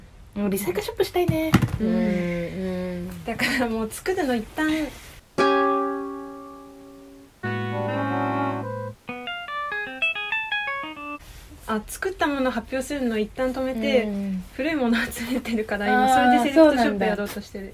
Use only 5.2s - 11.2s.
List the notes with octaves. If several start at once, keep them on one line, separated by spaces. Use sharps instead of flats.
C#4 G4 G#5
A2 G#3 A#3 B3 F#4
G3 D4
E3 C4 C#4
F#3 D4 F#4
B4 C5
B3
F5
D5
G#4
C4
E5
G#4
A5
G#5
C#5
D#4
D4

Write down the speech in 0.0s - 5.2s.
もうリサイクルショップしたいね。うんうん。だからもう作るの一旦